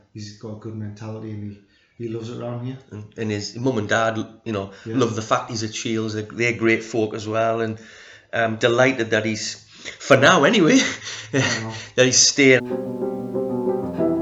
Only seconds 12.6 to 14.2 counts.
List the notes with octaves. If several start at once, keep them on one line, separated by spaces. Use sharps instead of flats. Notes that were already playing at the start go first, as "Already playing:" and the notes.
Already playing: B2
G3 C4 G4
B2
G3 C4 G4
B2
G3 C4 G4
B2
G3 C4 G4
F2
E3 B3 E4 G4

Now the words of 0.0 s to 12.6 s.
He's got a good mentality, and he, he loves it around here. And, and his mum and dad, you know, Yeah. love the fact he's at Shields. They're, they're great folk as well, and um, delighted that he's, for now anyway, that he's staying.